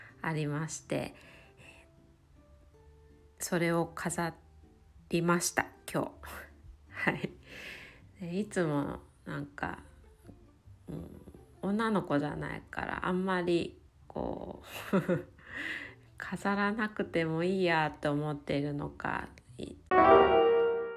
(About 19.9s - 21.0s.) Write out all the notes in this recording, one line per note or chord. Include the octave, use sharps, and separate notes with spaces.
F#4
E4
G4
A#4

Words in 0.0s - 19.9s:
ありましてそれを飾りました今日。はい、いつもなんか、うん女の子じゃないからあんまりこう飾らなくてもいいやと思っているのか